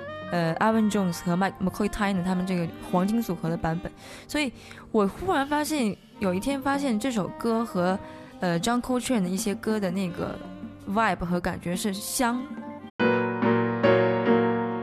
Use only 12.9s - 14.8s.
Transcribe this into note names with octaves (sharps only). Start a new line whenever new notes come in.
A#2 F#3 A#3 B4
A#2 F#3 A#3
A#2 F#3 A#3 C#5
A#2 F#3 A#3